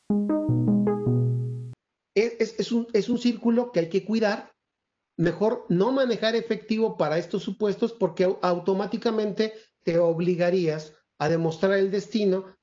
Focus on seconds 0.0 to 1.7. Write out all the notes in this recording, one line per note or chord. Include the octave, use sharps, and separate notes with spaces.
G#3
D#4
B2
G#3
G#4
B2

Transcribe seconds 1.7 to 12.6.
es, un, es un círculo que hay que cuidar mejor no manejar efectivo para estos supuestos porque automáticamente te obligarías a demostrar el destino